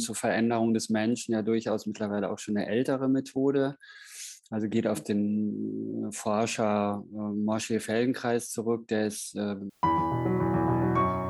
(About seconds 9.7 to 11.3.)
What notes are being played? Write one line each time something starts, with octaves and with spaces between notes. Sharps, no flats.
E2 B5
E2
B2
F#3
E2
E2
B2
F#3
F#2 C#6